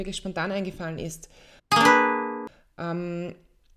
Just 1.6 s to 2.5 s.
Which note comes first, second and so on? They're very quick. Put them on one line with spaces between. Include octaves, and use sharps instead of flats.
G#4 A#3 D4 B4